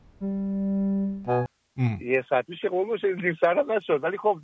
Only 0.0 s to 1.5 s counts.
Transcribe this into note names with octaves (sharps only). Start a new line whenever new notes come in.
G3
B2 G#5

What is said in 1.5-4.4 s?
ام. یه ساعت پیش قول نیم ساعت هم نشد. ولی خب